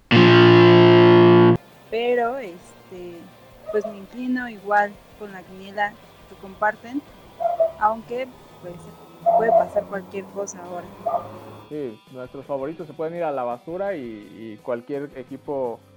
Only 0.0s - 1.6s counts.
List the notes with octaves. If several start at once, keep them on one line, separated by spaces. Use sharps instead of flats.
A#2 F3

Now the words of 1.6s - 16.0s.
pero este pues me inclino igual con la quiniela que comparten, aunque pues puede pasar cualquier cosa ahora. Sí, nuestros favoritos se pueden ir a la basura y, y, cualquier equipo